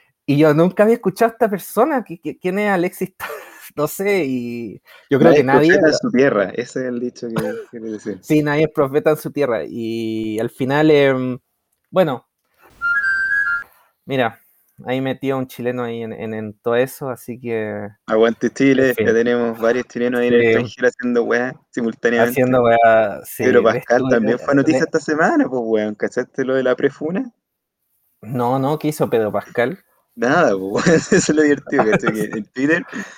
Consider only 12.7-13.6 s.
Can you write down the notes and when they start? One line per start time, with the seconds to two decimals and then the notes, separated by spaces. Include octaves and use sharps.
12.82 F6
12.94 G#6
13.02 G6
13.29 G#6
13.45 F6